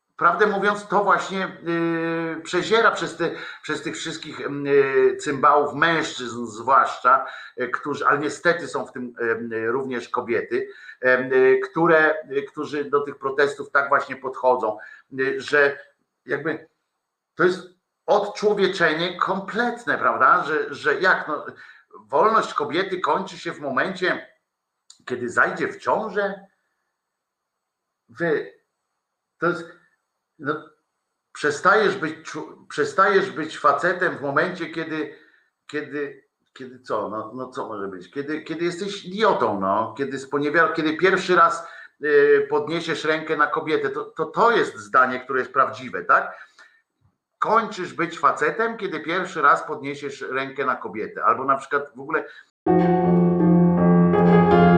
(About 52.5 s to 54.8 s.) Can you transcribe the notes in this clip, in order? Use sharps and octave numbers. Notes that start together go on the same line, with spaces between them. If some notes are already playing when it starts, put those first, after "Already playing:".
F3 F#4
F2
F3
F2
F2 G#4
G#4
F2 F4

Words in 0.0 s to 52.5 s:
prawdę mówiąc, to właśnie yy, przeziera przez, te, przez tych wszystkich yy, cymbałów, mężczyzn zwłaszcza, yy, którzy, ale niestety są w tym również kobiety, które, którzy do tych protestów tak właśnie podchodzą, że jakby to jest odczłowieczenie kompletne, prawda? Że, że jak no, wolność kobiety kończy się w momencie, kiedy zajdzie w ciążę. Wy, to jest, no, przestajesz, być, przestajesz być facetem w momencie, kiedy, kiedy, kiedy co, no, no co może być, kiedy, kiedy jesteś idiotą, no, kiedy sponiewiar, kiedy pierwszy raz y, podniesiesz rękę na kobietę, to, to to jest zdanie, które jest prawdziwe, tak? Kończysz być facetem, kiedy pierwszy raz podniesiesz rękę na kobietę, albo na przykład w ogóle